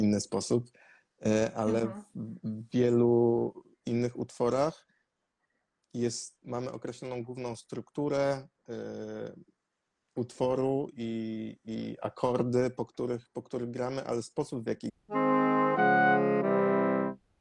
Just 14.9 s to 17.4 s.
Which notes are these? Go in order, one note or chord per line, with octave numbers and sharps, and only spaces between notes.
D#3 G#3 C4
C#3 F3 G#3 F#5
C3 E3 G3 C4 E4